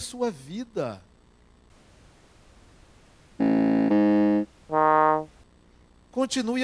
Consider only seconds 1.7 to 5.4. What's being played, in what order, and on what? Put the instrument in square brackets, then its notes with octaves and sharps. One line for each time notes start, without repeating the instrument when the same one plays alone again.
[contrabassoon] A1
G#2
[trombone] D#3